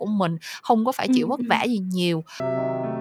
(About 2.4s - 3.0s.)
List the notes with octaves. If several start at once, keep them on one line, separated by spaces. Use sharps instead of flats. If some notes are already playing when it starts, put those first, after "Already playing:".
Already playing: C3 F#3 E5
D#3
A3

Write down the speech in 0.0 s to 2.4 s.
mình không có phải chịu vất vả gì nhiều.